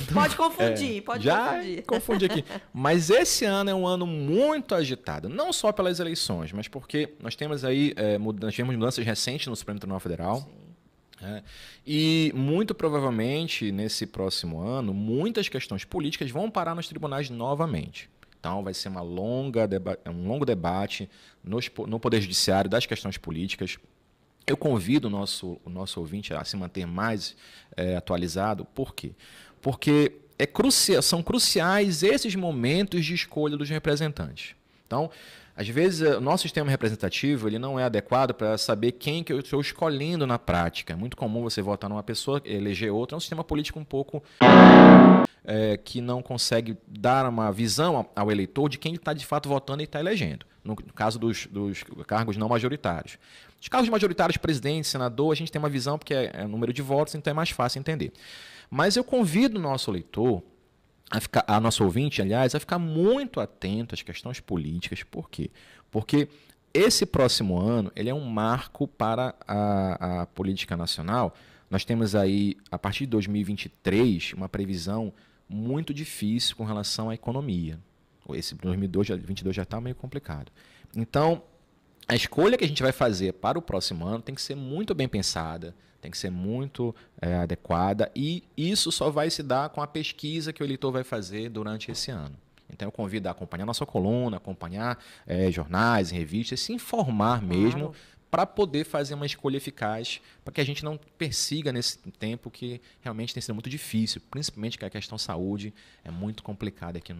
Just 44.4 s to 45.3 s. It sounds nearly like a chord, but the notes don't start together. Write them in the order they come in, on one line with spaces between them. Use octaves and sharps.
B2 F#2 F#3